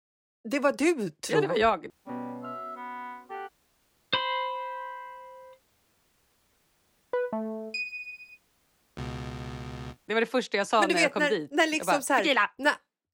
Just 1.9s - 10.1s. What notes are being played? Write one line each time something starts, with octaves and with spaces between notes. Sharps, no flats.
B2 G3 C#4
E5 C6 F6
B3
G4 A4 F#5
C5 B5 C6
B4
A3
D#7
C#2 B2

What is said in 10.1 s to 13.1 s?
Det var det första jag sa när jag kom när, dit. när, Jag liksom bara, så här, "Tequila!" när,